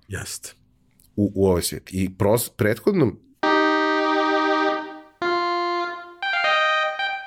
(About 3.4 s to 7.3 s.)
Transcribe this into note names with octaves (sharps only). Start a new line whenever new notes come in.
D#4 G4
F4
G5
F5
D#5 G5
G5